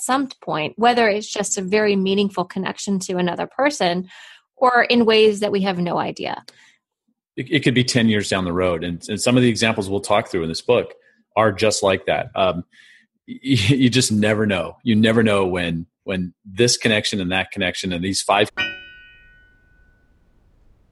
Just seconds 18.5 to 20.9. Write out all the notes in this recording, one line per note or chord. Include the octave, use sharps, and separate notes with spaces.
F#6 A#6 D7 D#7 F7 F#7